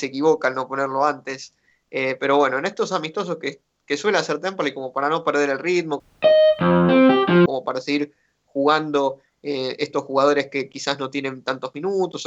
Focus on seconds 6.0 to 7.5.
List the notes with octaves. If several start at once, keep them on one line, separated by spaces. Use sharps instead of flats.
D#5
F2
C4
G4
F3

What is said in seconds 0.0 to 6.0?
se equivoca al no ponerlo antes. Eh, pero bueno, en estos amistosos que, que suele hacer Temperley como para no perder el ritmo,